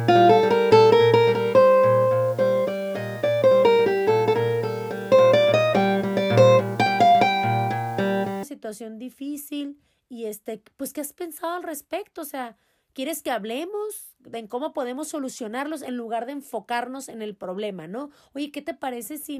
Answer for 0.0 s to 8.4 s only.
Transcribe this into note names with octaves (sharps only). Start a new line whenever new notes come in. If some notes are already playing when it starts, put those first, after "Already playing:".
Already playing: A#2
F4
G3
A4
G3
A#4
A#2 A4
A#4
A#2
A#4
G3
A#4
G3 C5
A#2
A#2
G3 C5
G3 D5
A#2 D#5
A#2 D5
C5
G3
A#4
G3
G4
A#2 A4
A4
A#2 A#4
G3 A4
G3
C5
A#2
D5
A#2
D#5
G3 G5
G3
D5
A#2
C5
A#2
G5
G3
F5
G3
G5
A#2
A#2
G3
G3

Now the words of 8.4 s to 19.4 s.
situación difícil y este, pues, ¿qué has pensado al respecto? O sea, ¿Quieres que hablemos de cómo podemos solucionarlos en lugar de enfocarnos en el problema, ¿no? Oye, ¿qué te parece si